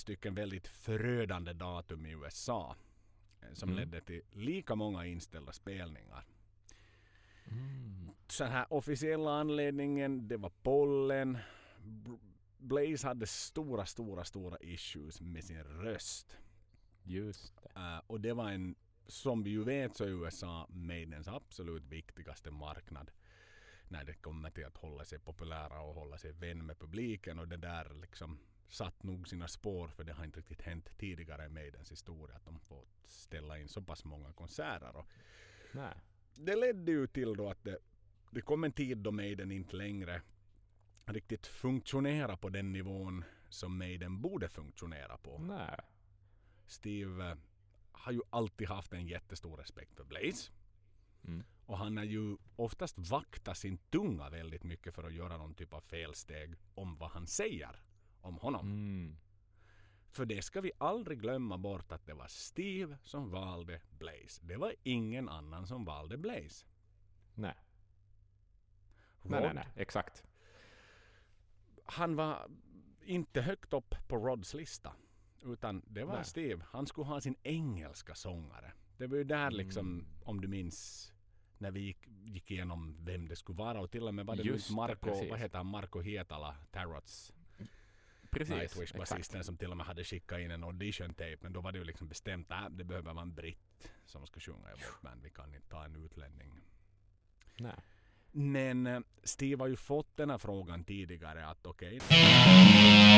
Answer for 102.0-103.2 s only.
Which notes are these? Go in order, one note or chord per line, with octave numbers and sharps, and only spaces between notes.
E3
G#2
B2
F#2
G#2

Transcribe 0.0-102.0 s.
stycken väldigt förödande datum i USA eh, som Mm. ledde till lika många inställda spelningar. Mm. Så här officiella anledningen, det var pollen. Blaze hade stora, stora, stora issues med sin röst. Just det. Eh, och det var en, som vi ju vet så är USA Maidens absolut viktigaste marknad när det kommer till att hålla sig populära och hålla sig vän med publiken och det där liksom satt nog sina spår för det har inte riktigt hänt tidigare i Maidens historia att de fått ställa in så pass många konserter. Och Nej. det ledde ju till då att det, det kom en tid då Maiden inte längre riktigt funktionera på den nivån som Maiden borde funktionera på. Nej. Steve eh, har ju alltid haft en jättestor respekt för Blaze. Mm. Och han har ju oftast vaktat sin tunga väldigt mycket för att göra någon typ av felsteg om vad han säger om honom. Mm. För det ska vi aldrig glömma bort att det var Steve som valde Blaze. Det var ingen annan som valde Blaze. Nej. Nej, nej, Rod, nej. Exakt. han var inte högt upp på Rods lista. Utan det var Nej. Steve. Han skulle ha sin engelska sångare. Det var ju där liksom, Mm. om du minns, när vi gick, gick igenom vem det skulle vara. Och till och med var det Just det, Marco, precis. vad heter han, Marco Hietala, Tarots Precis. Nightwish-basisten som till och med hade skickat in en audition-tape. Men då var det ju liksom bestämt att det behöver vara en britt som ska sjunga i vårt band. Vi kan inte ta en utlänning. Nej. Men eh, Steve har ju fått den här frågan tidigare att okej,